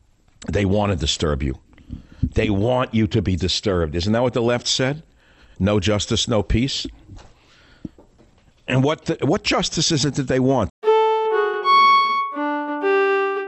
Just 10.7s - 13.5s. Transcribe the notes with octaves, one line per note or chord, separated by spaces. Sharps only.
A4
F#4 G#4
C#6
D4
G4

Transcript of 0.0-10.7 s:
They want to disturb you. They want you to be disturbed. Isn't that what the left said? No justice, no peace. And what the, what justice is it that they want?